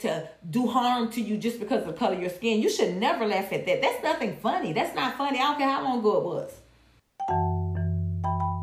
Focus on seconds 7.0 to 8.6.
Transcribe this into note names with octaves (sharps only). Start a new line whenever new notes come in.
G5
F#2 E3 F#5 A5
F#2 E3
F#2 E3 G5 B5
G5 B5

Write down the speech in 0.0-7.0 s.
to do harm to you just because of the color of your skin. You should never laugh at that. That's nothing funny. That's not funny. I don't care how long ago it was.